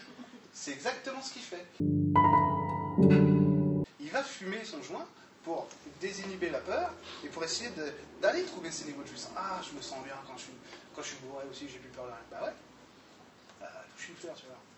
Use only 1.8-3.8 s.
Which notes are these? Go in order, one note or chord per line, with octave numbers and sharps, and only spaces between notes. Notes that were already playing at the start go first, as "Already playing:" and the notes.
Already playing: G2 D3 F3 G#3
B5
A#5
B5
F#2 D3 G3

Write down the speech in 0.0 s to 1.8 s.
C'est exactement ce qu'il fait.